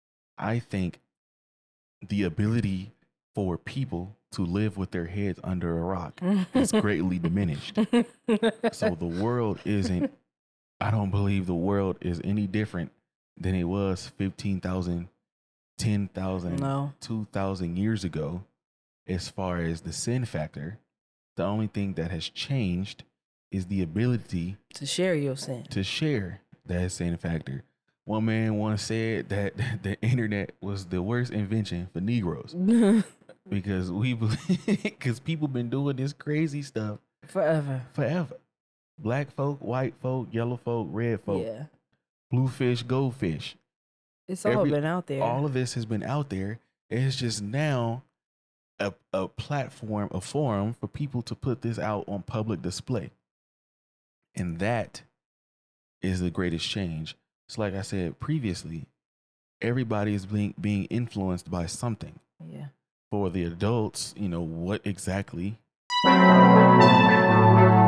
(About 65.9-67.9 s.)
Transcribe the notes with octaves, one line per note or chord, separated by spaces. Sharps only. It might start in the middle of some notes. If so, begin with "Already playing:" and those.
Already playing: B5
F#3 A3 C4
B2
F#3 A3 C4
A2 A5
F#3 A3
A2
F#3 A3